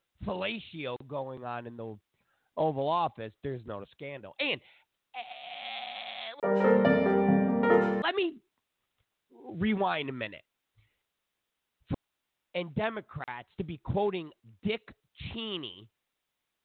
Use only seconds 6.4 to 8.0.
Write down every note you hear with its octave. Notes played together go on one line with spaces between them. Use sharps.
G3 A#4 D5
A#4
A#3 A4 C5
F2 A#4 D5
G3 G4 A#4
F2
A#3
A#4
G3 F4 A4